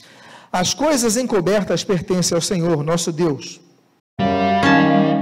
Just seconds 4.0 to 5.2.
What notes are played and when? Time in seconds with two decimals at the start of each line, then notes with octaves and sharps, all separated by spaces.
4.19 F#2 G3 F5
4.63 D#3 C#4 A5